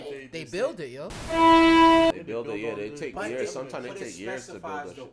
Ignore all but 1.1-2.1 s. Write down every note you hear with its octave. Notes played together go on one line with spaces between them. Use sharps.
E4